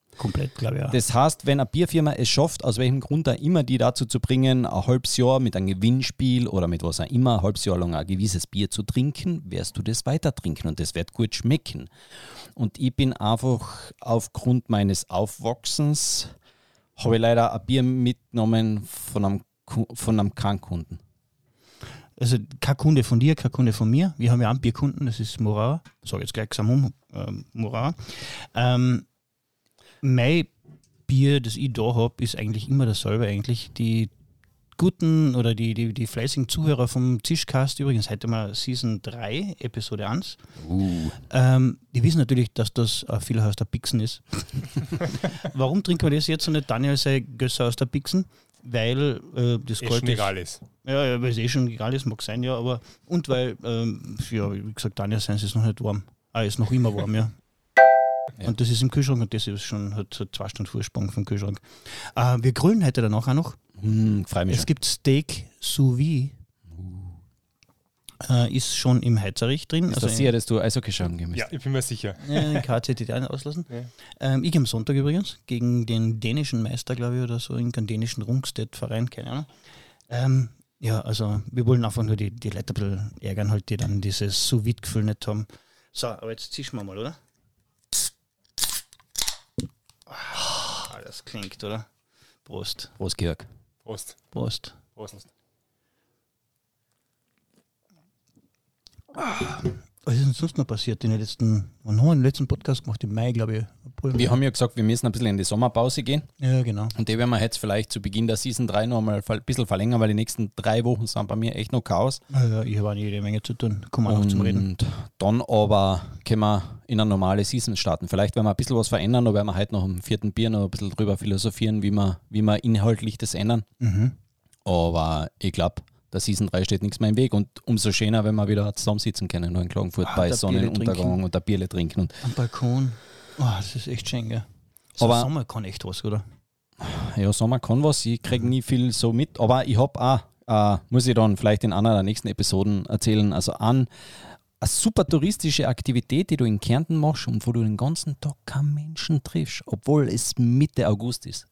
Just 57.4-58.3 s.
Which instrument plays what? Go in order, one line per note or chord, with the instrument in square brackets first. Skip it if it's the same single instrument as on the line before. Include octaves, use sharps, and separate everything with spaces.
[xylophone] C5 E5 G5 G6 B6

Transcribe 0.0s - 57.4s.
Komplett, glaube ich. Ja. Das heißt, wenn eine Bierfirma es schafft, aus welchem Grund auch immer, die dazu zu bringen, ein halbes Jahr mit einem Gewinnspiel oder mit was auch immer, ein halbes Jahr lang ein gewisses Bier zu trinken, wirst du das weiter trinken und das wird gut schmecken. Und ich bin einfach aufgrund meines Aufwachsens, habe ich leider ein Bier mitgenommen von einem, von einem Krankkunden. Also kein Kunde von dir, kein Kunde von mir. Wir haben ja einen Bierkunden, das ist Mora. Sag jetzt gleich Xamum, ähm, Mora. Ähm, mein Bier, das ich da habe, ist eigentlich immer dasselbe eigentlich. Die guten oder die, die, die fleißigen Zuhörer vom Zischcast, übrigens heute mal Season 3, Episode 1, Uh. ähm, die wissen natürlich, dass das ein Vieler aus der Pixen ist. Warum trinken wir das jetzt und nicht Daniel sei Gösser aus der Pixen? Weil äh, das Ist Gold schon egal ist. ja, ja weil es eh schon egal ist, mag sein, ja, aber und weil, ähm, ja, wie gesagt, Daniel sein ist noch nicht warm. Ah, ist noch immer warm, ja.